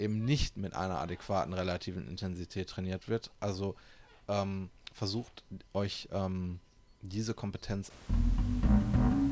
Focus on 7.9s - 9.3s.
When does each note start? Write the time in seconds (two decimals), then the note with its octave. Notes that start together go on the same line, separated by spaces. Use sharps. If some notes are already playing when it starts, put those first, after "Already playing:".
8.09 E1 A#3
8.38 G1
8.63 A#1 G#3
8.80 D4
8.94 G1 B2
9.11 C#4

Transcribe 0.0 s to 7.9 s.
eben nicht mit einer adäquaten relativen Intensität trainiert wird. Also ähm, versucht euch ähm, diese Kompetenz